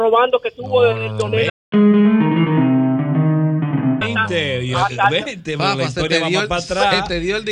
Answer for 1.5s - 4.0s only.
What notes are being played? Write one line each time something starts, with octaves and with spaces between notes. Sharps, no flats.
G#3
G#3
A3
D#3
D#3
E3
D#3
C3
D3
D#3
D3
C#3
B2
C3